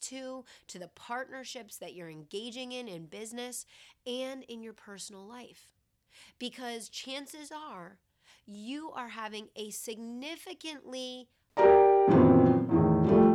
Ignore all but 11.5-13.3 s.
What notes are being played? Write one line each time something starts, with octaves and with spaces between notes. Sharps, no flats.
G4 A#4 D5 A#5
F#2 A#2 D#3 E3 B3 C4
E2 A2 D#3
F3 G3 A3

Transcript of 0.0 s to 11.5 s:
to, to the partnerships that you're engaging in in business and in your personal life. Because chances are you are having a significantly